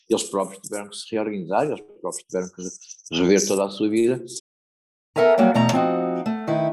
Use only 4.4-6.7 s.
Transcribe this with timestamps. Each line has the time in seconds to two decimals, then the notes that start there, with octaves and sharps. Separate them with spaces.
5.16 B3 A4 A#4 E5 G#5 A#5
5.38 F#3 G3 A#3 F#4 G#4
5.54 E2 B2 A3 A5 A#5
5.72 F3 C4 D#4 F#4
6.26 A3
6.47 D#3 D#4 E4 B4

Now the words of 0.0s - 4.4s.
eles próprios tiveram que se reorganizar, eles próprios tiveram que rever toda a sua vida